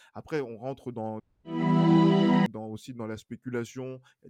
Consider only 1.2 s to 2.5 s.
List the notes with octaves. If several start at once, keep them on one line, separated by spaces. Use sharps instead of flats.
E3 G3 B3 E4 B5
A#5